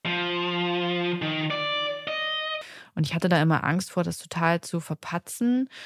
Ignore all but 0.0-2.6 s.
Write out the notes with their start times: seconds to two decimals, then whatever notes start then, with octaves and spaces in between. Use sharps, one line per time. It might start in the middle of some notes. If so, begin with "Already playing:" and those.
0.06 F3
1.22 D#3
1.51 D5
2.08 D#5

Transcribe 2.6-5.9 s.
Und ich hatte da immer Angst vor, das total zu verpatzen